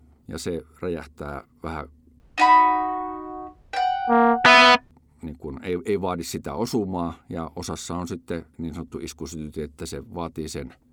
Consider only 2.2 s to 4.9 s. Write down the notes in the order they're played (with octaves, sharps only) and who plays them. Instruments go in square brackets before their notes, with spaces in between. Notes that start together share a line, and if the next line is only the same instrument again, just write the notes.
[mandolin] D#4 F#4 B5
F#5 G5
[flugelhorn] A#3
[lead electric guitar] B3 [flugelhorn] E5